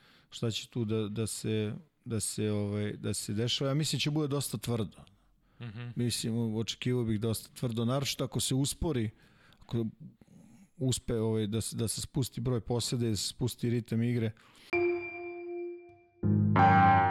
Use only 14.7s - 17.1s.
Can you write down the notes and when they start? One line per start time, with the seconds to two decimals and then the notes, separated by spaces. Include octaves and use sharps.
14.73 F4 D7
16.23 G#2 D#3 F3
16.56 F#2 G5